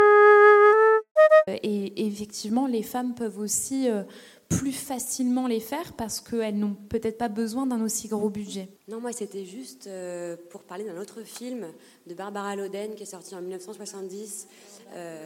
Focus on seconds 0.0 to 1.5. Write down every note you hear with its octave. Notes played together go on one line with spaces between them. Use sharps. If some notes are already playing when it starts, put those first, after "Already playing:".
Already playing: G#4
A4
D#5
D#5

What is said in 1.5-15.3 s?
effectivement les femmes peuvent aussi plus facilement les faire parce qu'elles n'ont peut-être pas besoin d'un aussi gros budget. Non, moi c'était juste pour parler d'un autre film de Barbara Loden qui est sorti en 1970